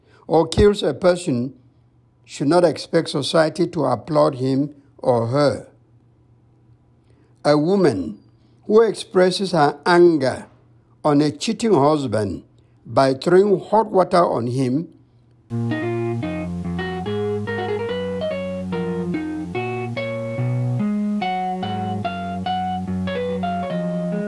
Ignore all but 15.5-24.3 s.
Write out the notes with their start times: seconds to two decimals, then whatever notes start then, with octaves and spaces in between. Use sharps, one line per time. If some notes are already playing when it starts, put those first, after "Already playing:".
Already playing: A#2
15.71 D#4
15.81 A#2 F4
16.23 F2 D#4
16.65 F2
16.79 F#4
17.06 G#2 G#4
17.47 G#2 A#4
17.58 F#4
17.68 G#4
17.79 A#4
17.89 F#2 B4
18.21 D#5
18.31 F#2 C#5
18.72 F3 A#4
19.14 F2 D#4
19.55 A#2 F#4
19.96 A#2 C#5
20.38 B2
20.79 G#3
21.21 F#3 F#5
21.62 G#2 F#5
22.04 F#2 F5
22.46 F#2 F#5
22.88 F#2
23.07 C#5
23.15 B4
23.29 F#3
23.43 F5
23.63 C#5
23.70 F3 D#5
24.12 G#3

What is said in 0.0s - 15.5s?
or kills a person should not expect society to applaud him or her. A woman who expresses her anger on a cheating husband by throwing hot water on him